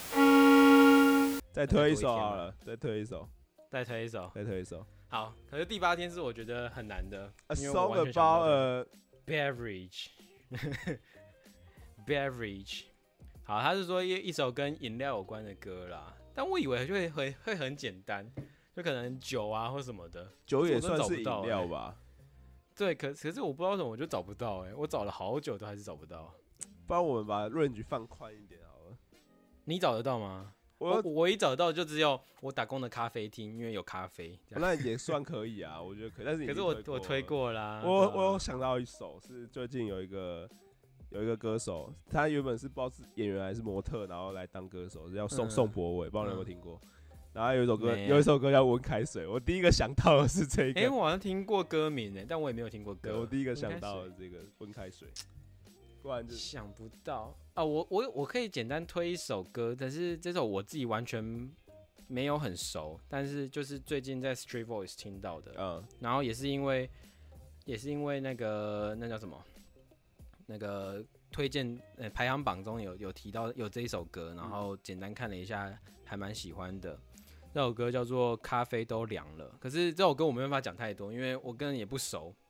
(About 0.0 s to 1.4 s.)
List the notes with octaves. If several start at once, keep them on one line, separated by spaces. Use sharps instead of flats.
C#4 A#4